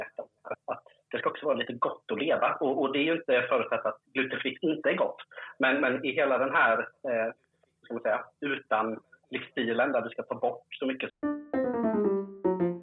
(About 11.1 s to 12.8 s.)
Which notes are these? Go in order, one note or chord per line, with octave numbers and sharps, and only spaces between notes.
D4
C4
B3
A#3
A3
G#3
G3
F#3
F3